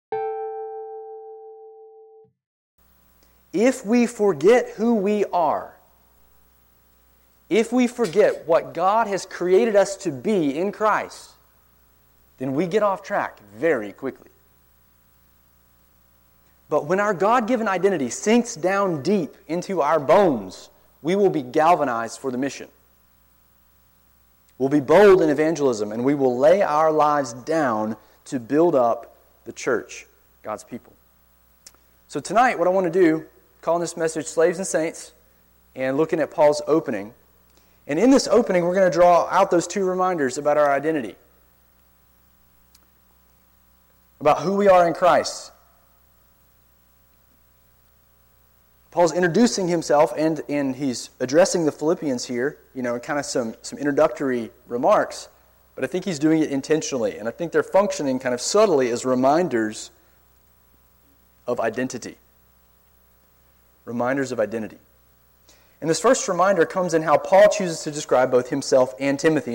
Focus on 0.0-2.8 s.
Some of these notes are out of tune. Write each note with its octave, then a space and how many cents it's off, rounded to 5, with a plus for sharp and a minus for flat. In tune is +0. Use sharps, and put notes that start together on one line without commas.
A4 +0 G5 +0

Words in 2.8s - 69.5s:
If we forget who we are, if we forget what God has created us to be in Christ, then we get off track very quickly. But when our God given identity sinks down deep into our bones, we will be galvanized for the mission. We'll be bold in evangelism, and we will lay our lives down to build up the church, God's people. So, tonight, what I want to do, calling this message Slaves and Saints, and looking at Paul's opening. And in this opening, we're going to draw out those two reminders about our identity, about who we are in Christ, Paul's introducing himself and, and he's addressing the Philippians here, you know, kind of some, some introductory remarks, but I think he's doing it intentionally. And I think they're functioning kind of subtly as reminders of identity. Reminders of identity. And this first reminder comes in how Paul chooses to describe both himself and Timothy